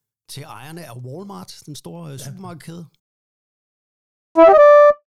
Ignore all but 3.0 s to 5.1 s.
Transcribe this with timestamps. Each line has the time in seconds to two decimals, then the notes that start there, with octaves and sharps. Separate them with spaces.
4.38 E4
4.43 E5
4.48 G4
4.53 D#5
4.58 D5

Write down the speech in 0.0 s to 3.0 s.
Til ejerne af Walmart, den store uh, supermarkedkæde.